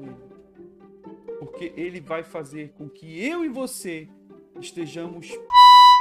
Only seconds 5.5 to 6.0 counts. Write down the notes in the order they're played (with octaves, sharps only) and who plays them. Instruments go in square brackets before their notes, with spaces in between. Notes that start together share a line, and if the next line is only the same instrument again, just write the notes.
[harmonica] B5